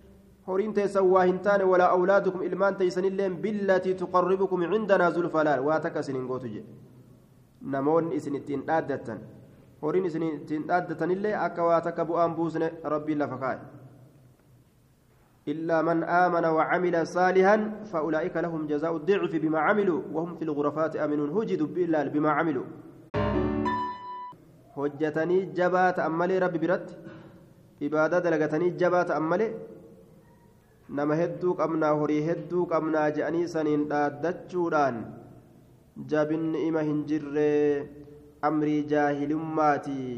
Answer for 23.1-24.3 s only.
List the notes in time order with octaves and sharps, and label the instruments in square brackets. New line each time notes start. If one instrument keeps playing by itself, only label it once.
[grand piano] C2 G#2
A2 F#3 D4
B5 A6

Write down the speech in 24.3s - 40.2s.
هجتني جبات أمالي ربي برت ibaadaa dalagatanii jabaa ta'an malee nama hedduu qabnaa horii hedduu qabnaa je'anii saniin dhaaddachuudhaan jabinni ima hin jirree amrii jaahilummaati